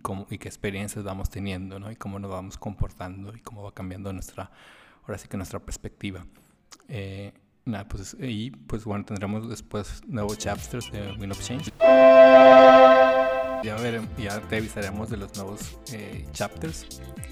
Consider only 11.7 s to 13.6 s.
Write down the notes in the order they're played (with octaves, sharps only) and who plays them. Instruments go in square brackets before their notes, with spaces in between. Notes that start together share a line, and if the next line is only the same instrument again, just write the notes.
[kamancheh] C4 E5